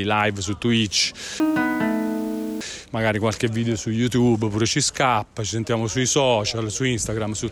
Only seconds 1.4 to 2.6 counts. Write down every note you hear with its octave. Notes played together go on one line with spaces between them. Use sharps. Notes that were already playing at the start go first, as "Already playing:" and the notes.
Already playing: D#4
B3
A3